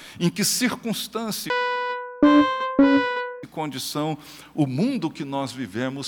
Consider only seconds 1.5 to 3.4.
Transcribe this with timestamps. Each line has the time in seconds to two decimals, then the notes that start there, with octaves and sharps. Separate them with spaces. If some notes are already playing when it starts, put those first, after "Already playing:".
Already playing: B4
2.23 D4 C5
2.79 C#4 B4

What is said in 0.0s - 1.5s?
em que circunstância